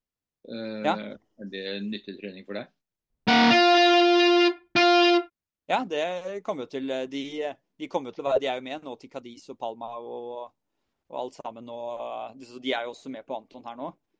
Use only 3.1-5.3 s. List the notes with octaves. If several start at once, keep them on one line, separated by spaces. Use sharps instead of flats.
A#3 F#5
F4
F4